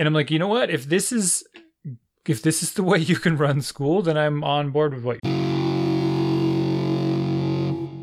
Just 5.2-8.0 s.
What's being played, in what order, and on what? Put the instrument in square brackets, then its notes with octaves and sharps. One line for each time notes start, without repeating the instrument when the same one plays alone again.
[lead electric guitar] C#3 F#3 [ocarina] E4